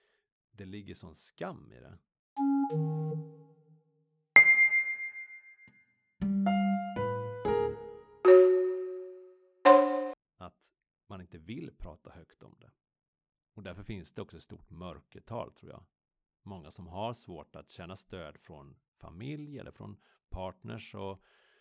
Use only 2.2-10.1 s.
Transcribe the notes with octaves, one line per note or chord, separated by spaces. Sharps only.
C#4
D#3
C7
G3
F5
A2 B4
D1 E4 G#4 A#4
F#4 C#5
D4 C5 C#5 F#5 C6